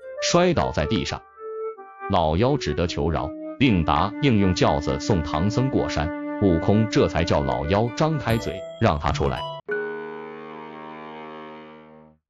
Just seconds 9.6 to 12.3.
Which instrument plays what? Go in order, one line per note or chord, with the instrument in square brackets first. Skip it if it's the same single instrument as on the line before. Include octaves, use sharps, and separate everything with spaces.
[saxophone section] D#2 [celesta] G#4 F#6